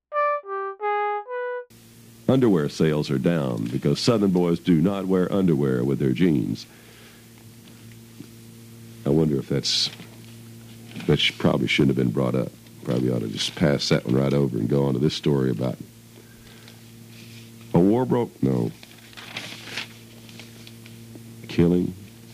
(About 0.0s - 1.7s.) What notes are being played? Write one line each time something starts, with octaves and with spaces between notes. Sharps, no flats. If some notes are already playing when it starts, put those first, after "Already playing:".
D5
G4
G#4
B4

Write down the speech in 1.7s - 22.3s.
underwear sales are down because Southern boys do not wear underwear with their jeans. I wonder if that's that probably shouldn't have been brought up. Probably ought to just pass that one right over and go on to this story about a war broke. No. Killing.